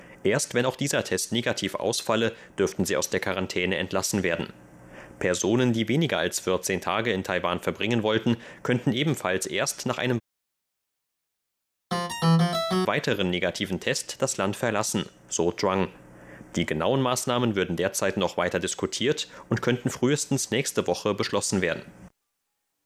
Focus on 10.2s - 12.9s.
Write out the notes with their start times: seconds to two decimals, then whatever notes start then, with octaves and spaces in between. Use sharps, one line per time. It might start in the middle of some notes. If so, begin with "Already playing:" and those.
11.91 F3
12.10 A#5
12.22 E3
12.39 F3
12.53 E5
12.71 F#3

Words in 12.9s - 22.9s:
weiteren negativen Test das Land verlassen, so Zhuang. Die genauen Maßnahmen würden derzeit noch weiter diskutiert und könnten frühestens nächste Woche beschlossen werden.